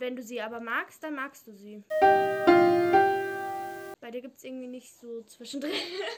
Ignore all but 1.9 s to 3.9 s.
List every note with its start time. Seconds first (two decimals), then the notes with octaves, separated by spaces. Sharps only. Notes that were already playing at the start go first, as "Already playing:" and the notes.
Already playing: D#5
2.02 G4
2.47 F4
2.93 G4